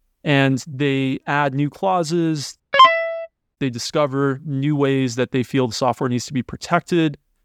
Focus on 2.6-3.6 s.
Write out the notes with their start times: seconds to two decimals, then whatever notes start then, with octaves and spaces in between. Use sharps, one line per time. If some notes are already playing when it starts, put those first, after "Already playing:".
2.74 C#5
2.79 C6
2.84 E5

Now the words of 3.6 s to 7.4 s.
They discover new ways that they feel the software needs to be protected.